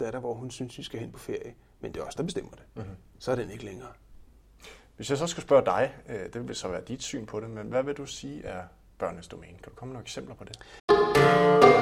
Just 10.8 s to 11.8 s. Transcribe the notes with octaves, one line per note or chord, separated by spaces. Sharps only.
F4 G#4
D3 F3 A4
C3 A#3 B3 G4